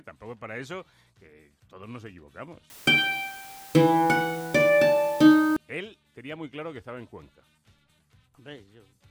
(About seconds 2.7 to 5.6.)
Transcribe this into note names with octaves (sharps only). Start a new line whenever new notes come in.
G5
E3
F#5
D5
A5
D#4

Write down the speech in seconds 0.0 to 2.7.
Tampoco es para eso, que todos nos equivocamos.